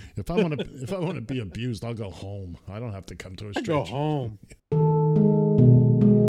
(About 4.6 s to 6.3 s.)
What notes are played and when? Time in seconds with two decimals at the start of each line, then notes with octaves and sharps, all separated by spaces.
4.72 D#3 A4
5.16 G#3
5.58 B2
6.01 G#3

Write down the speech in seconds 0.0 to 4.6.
If I want to, if I want to be abused, I'll go home. I don't have to come to a I strange. go home.